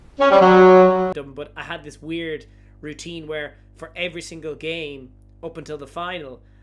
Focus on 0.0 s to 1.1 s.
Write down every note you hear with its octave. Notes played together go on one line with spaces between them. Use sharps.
C#4
G3
F#3